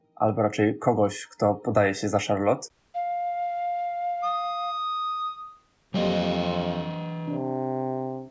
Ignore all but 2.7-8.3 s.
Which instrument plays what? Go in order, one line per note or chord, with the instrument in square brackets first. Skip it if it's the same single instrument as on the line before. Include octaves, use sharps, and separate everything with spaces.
[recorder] F5
[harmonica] D#6
[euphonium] F2 [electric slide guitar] E3 C5 D#5 [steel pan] F#3 G3 A#3
[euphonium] C3 [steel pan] D4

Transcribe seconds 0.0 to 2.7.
albo raczej kogoś, kto podaje się za Charlotte.